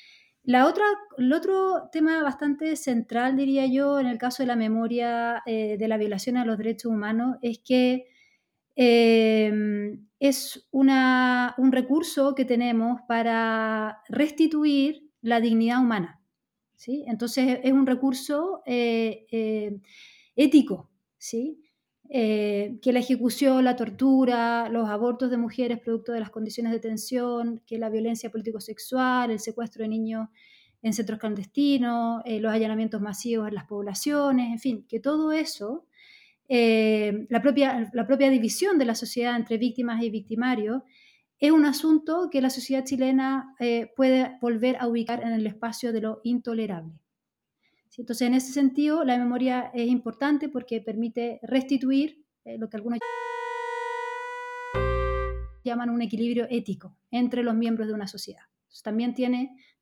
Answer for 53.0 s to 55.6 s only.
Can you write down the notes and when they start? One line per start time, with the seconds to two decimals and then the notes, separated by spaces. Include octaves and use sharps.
53.02 A#4 B4
54.74 A#1 G4 C5